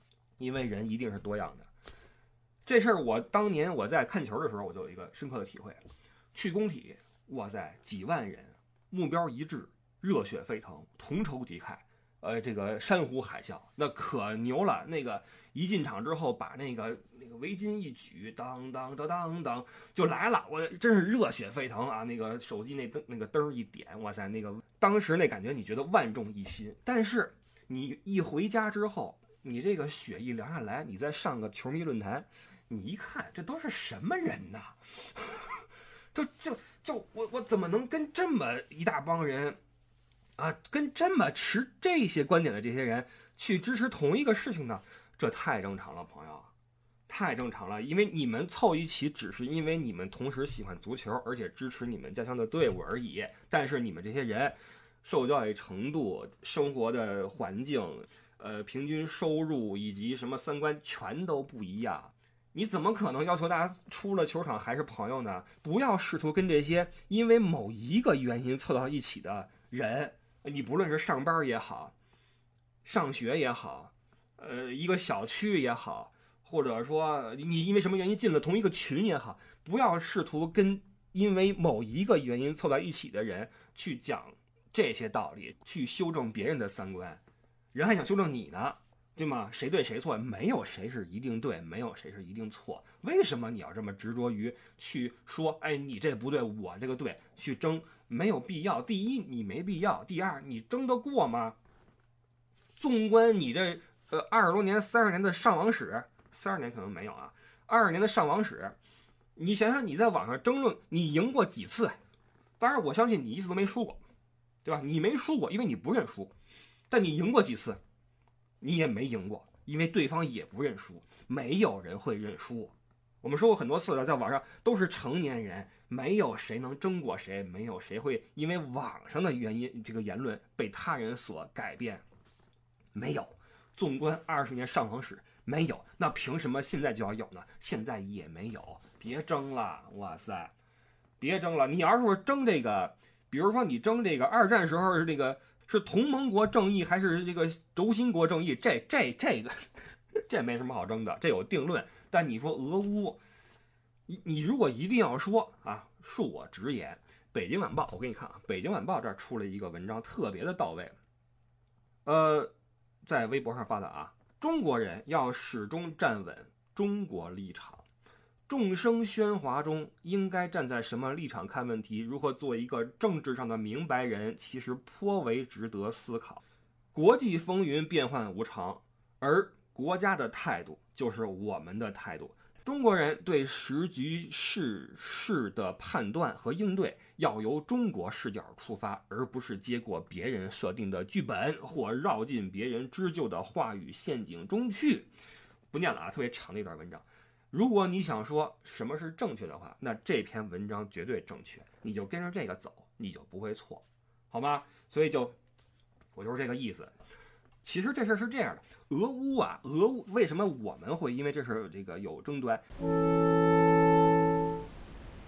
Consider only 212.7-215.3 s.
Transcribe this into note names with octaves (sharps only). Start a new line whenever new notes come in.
E3 C#4 A4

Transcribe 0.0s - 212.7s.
因为人一定是多样的。这事儿我当年我在看球的时候，我就有一个深刻的体会。去工体，哇塞，几万人，目标一致，热血沸腾，同仇敌忾。呃，这个山呼海啸，那可牛了。那个一进场之后，把那个那个围巾一举，当当当当当，就来了。我真是热血沸腾啊！那个手机那灯那个灯一点，哇塞，那个当时那感觉，你觉得万众一心。但是你一回家之后，你这个血一凉下来，你再上个球迷论坛，你一看，这都是什么人呐？就就就我我怎么能跟这么一大帮人？啊，跟这么持这些观点的这些人去支持同一个事情呢，这太正常了，朋友，太正常了。因为你们凑一起，只是因为你们同时喜欢足球，而且支持你们家乡的队伍而已。但是你们这些人，受教育程度、生活的环境、呃，平均收入以及什么三观全都不一样。你怎么可能要求大家出了球场还是朋友呢？不要试图跟这些因为某一个原因凑到一起的人。你不论是上班也好，上学也好，呃，一个小区也好，或者说你因为什么原因进了同一个群也好，不要试图跟因为某一个原因凑在一起的人去讲这些道理，去修正别人的三观，人还想修正你呢，对吗？谁对谁错？没有谁是一定对，没有谁是一定错。为什么你要这么执着于去说？哎，你这不对，我这个对，去争？没有必要。第一，你没必要；第二，你争得过吗？纵观你这呃二十多年、三十年的上网史，三十年可能没有啊，二十年的上网史，你想想你在网上争论，你赢过几次？当然，我相信你一次都没输过，对吧？你没输过，因为你不认输。但你赢过几次？你也没赢过，因为对方也不认输。没有人会认输。我们说过很多次了，在网上都是成年人，没有谁能争过谁，没有谁会因为网上的原因，这个言论被他人所改变，没有。纵观二十年上网史，没有。那凭什么现在就要有呢？现在也没有。别争了，哇塞，别争了。你要是说争这个，比如说你争这个二战时候是这个是同盟国正义还是这个轴心国正义？这这这个这没什么好争的，这有定论。但你说俄乌，你你如果一定要说啊，恕我直言，北京晚报，我给你看啊，北京晚报这儿出了一个文章，特别的到位。呃，在微博上发的啊，中国人要始终站稳中国立场。众生喧哗中，应该站在什么立场看问题？如何做一个政治上的明白人？其实颇为值得思考。国际风云变幻无常，而国家的态度就是我们的态度。中国人对时局世事的判断和应对，要由中国视角出发，而不是接过别人设定的剧本或绕进别人织就的话语陷阱中去。不念了啊，特别长的一段文章。如果你想说什么是正确的话，那这篇文章绝对正确，你就跟着这个走，你就不会错，好吗？所以就我就是这个意思。其实这事儿是这样的，俄乌啊，俄乌为什么我们会因为这是这个有争端？